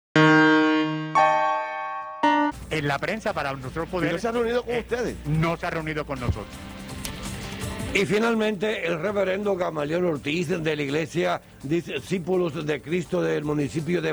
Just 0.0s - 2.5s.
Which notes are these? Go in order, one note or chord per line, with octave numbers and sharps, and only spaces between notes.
D#3
D#5 G5 A5 C#6
D4 A#5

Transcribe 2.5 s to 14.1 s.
en la prensa para nosotros poder. ¿Y no se ha reunido con eh, ustedes? No se ha reunido con nosotros. Y finalmente, el reverendo Gamaliel Ortiz de la Iglesia Discípulos de Cristo del municipio de